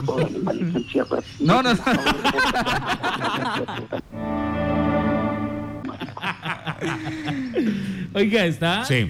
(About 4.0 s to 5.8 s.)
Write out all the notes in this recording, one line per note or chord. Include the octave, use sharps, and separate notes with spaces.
E2 A2 D4